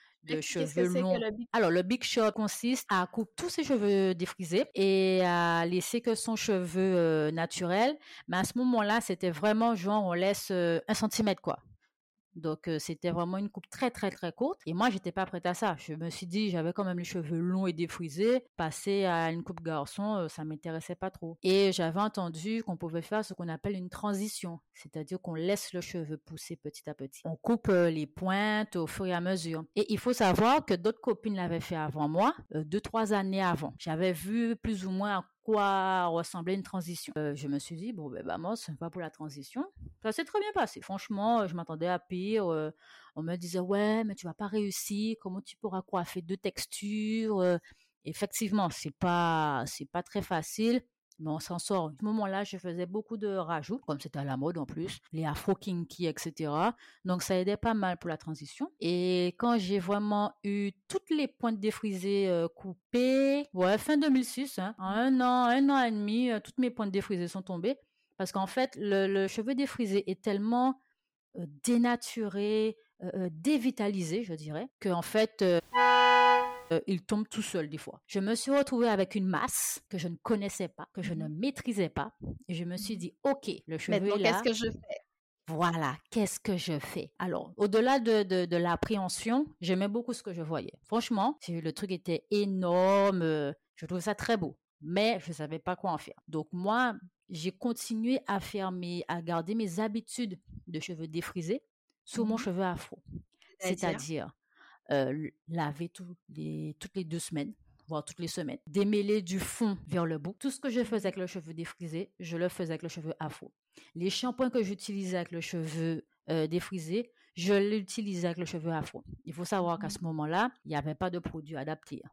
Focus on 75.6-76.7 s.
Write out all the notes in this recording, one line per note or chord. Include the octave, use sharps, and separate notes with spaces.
B3 G#5 B5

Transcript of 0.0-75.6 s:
de Qu'est-ce que cheveux c'est longs. que le big Alors, le big shop consiste à couper tous ses cheveux défrisés et à laisser que son cheveu euh, naturel. Mais à ce moment-là, c'était vraiment genre, on laisse euh, un centimètre, quoi. Donc, euh, c'était vraiment une coupe très, très, très courte. Et moi, j'étais pas prête à ça. Je me suis dit, j'avais quand même les cheveux longs et défrisés. Passer à une coupe garçon, euh, ça m'intéressait pas trop. Et j'avais entendu qu'on pouvait faire ce qu'on appelle une transition. C'est-à-dire qu'on laisse le cheveu pousser petit à petit. On coupe euh, les pointes au fur et à mesure. Et il faut savoir que d'autres copines l'avaient fait avant moi, euh, deux, trois années avant. J'avais vu plus ou moins quoi ressemblait une transition. Euh, je me suis dit, bon, ben, bah, moi, c'est pas pour la transition. Ça s'est très bien passé. Franchement, je m'attendais à pire. Euh, on me disait, ouais, mais tu vas pas réussir. Comment tu pourras coiffer deux textures? Euh, effectivement, c'est pas, c'est pas très facile mais on s'en sort. À ce moment-là, je faisais beaucoup de rajouts, comme c'était à la mode en plus, les afro kinky, etc. Donc ça aidait pas mal pour la transition. Et quand j'ai vraiment eu toutes les pointes défrisées euh, coupées, ouais, fin 2006, hein, en un an, un an et demi, euh, toutes mes pointes défrisées sont tombées. Parce qu'en fait, le, le cheveu défrisé est tellement euh, dénaturé, euh, euh, dévitalisé, je dirais, qu'en fait,